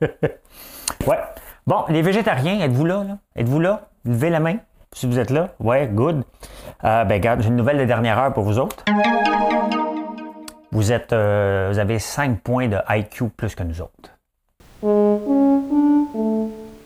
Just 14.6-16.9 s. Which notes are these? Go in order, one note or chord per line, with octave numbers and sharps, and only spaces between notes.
G#3
C#4
D4
A3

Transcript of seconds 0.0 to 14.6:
ouais. Bon, les végétariens, êtes-vous là? Êtes-vous là? Levez la main si vous êtes là. Ouais, good. Euh, ben, regarde, j'ai une nouvelle de dernière heure pour vous autres. Vous êtes, euh, vous avez 5 points de IQ plus que nous autres.